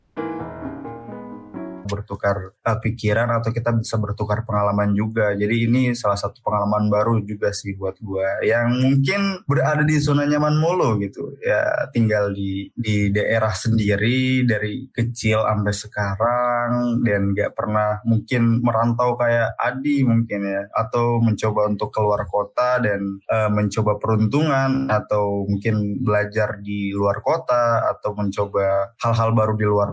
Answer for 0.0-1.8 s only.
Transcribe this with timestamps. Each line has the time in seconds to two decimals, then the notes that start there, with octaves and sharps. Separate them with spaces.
0.17 G#2 E3 A#3
0.40 E1
0.62 D#2 C#3
0.85 A#2
1.08 G#3 B3
1.32 G#2
1.54 F#3 C#4 E4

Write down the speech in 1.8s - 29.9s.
bertukar uh, pikiran atau kita bisa bertukar pengalaman juga. Jadi ini salah satu pengalaman baru juga sih buat gue yang mungkin berada di zona nyaman mulu gitu. Ya tinggal di di daerah sendiri dari kecil sampai sekarang dan gak pernah mungkin merantau kayak Adi mungkin ya atau mencoba untuk keluar kota dan uh, mencoba peruntungan atau mungkin belajar di luar kota atau mencoba hal-hal baru di luar